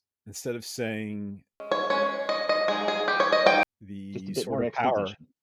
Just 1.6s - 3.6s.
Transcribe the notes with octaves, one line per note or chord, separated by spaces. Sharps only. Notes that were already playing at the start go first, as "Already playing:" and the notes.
Already playing: G#3 C#4
C#5
G#3 C#4 C#5
D#5
D#5
G#3 D#4 G#4
G#4
G4
C#5
D#5
D#4 G5